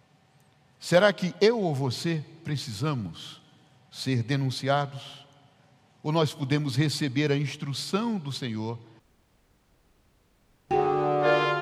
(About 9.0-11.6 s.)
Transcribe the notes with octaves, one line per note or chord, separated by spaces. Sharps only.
D3 F#4 G#4 G5
F4 A#4 D5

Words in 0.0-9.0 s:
Será que eu ou você precisamos ser denunciados? Ou nós podemos receber a instrução do Senhor